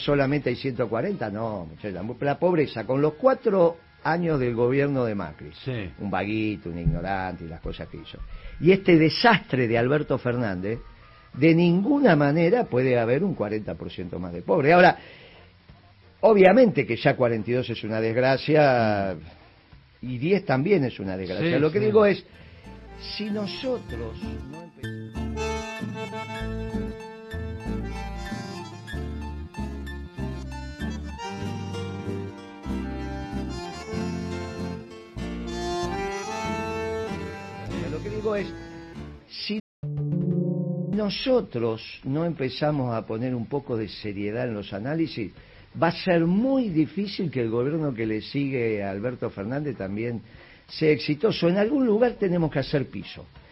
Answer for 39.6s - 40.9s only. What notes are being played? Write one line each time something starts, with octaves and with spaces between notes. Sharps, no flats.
D3
D3
F3
F#3
F3